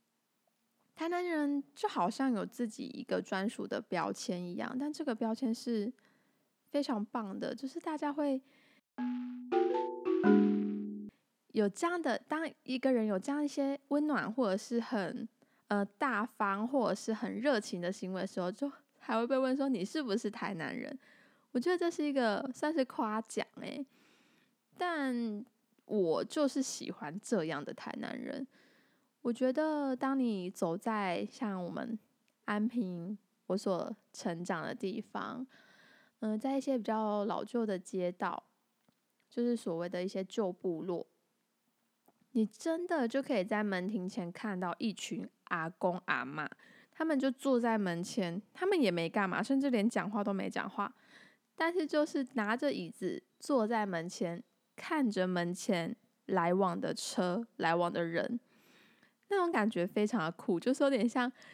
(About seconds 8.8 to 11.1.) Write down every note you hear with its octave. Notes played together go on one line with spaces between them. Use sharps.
B3
F4 F#4 A4 G5
B4 A5
E4 F#4
G#3 A#3 D4 F#4 G#4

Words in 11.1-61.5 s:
有这样的，当一个人有这样一些温暖，或者是很。呃，大方或者是很热情的行为时候，就还会被问说你是不是台南人？我觉得这是一个算是夸奖诶，但我就是喜欢这样的台南人。我觉得当你走在像我们安平我所成长的地方，嗯，在一些比较老旧的街道，就是所谓的一些旧部落，你真的就可以在门庭前看到一群。阿公阿妈，他们就坐在门前，他们也没干嘛，甚至连讲话都没讲话，但是就是拿着椅子坐在门前，看着门前来往的车、来往的人，那种感觉非常的酷，就是有点像